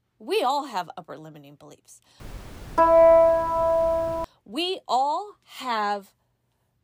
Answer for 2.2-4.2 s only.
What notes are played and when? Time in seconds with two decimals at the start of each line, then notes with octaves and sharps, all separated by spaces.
2.78 E4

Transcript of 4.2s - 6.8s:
We all have